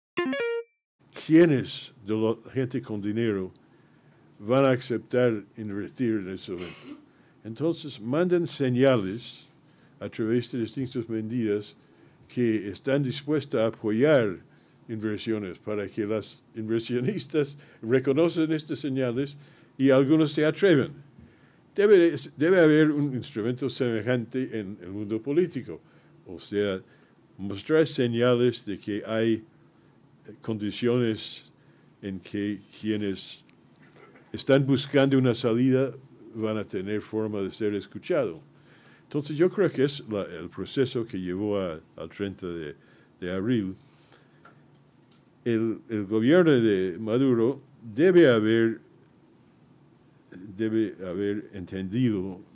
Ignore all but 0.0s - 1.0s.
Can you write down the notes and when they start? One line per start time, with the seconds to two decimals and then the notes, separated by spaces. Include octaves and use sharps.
0.18 F4
0.25 C4
0.33 C#5
0.40 A#4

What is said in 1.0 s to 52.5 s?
quiénes de la gente con dinero van a aceptar invertir en ese momento. Entonces mandan señales a través de distintas medidas que están dispuestas a apoyar inversiones para que las inversionistas reconocen estas señales y algunos se atreven. Debe, debe haber un instrumento semejante en el mundo político, o sea, mostrar señales de que hay condiciones en que quienes están buscando una salida, van a tener forma de ser escuchado. Entonces yo creo que es el proceso que llevó al 30 de, abril. El, gobierno de Maduro debe haber, debe haber entendido